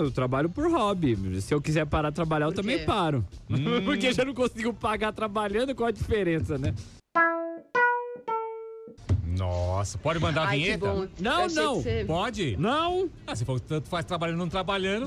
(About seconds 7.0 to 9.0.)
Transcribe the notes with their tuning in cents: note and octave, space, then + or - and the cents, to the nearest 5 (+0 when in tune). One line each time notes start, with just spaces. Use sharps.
E4 +15
B4 -30
A4 +30